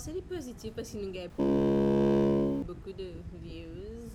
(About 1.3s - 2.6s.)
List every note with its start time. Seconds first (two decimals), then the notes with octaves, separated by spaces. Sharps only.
1.39 C#2